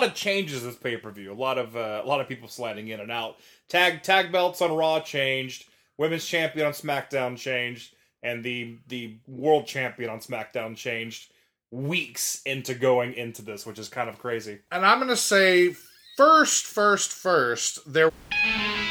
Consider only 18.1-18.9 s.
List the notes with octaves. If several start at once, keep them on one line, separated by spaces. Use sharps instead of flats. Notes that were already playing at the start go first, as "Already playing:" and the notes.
G#5
A3
G#3
E4